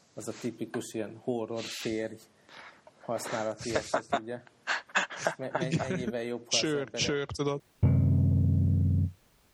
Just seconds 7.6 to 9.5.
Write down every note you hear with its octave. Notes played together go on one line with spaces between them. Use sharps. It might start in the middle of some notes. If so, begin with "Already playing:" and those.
F#2 C3 D#3 G#3